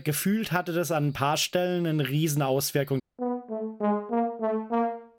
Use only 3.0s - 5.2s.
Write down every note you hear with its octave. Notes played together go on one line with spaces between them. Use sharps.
B3
A3
G#3
A#3
A3
A#3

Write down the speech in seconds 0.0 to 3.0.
gefühlt hatte das an ein paar Stellen eine riesen Auswirkung